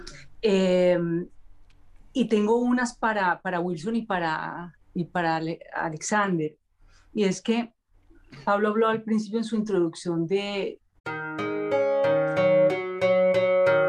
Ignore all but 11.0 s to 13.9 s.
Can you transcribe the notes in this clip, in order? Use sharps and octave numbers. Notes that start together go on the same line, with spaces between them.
D#3
G#3
C#4
D#3
F#3
F#3
F#3
F#3
D#3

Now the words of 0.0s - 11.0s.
Em, y tengo unas para, para Wilson y para, y para Alexander. Y es que Pablo habló al principio en su introducción de,